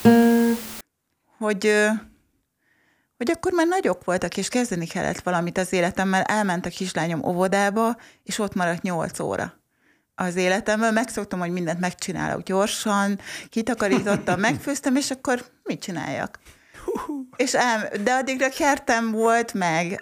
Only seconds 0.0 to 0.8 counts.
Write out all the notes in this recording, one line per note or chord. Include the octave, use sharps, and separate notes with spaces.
A#3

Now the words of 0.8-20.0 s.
hogy ö, hogy akkor már nagyok voltak, és kezdeni kellett valamit az életemmel. Elment a kislányom óvodába, és ott maradt nyolc óra az életemből. Megszoktam, hogy mindent megcsinálok gyorsan, kitakarítottam, megfőztem, és akkor mit csináljak? És el, de addigra kertem volt meg.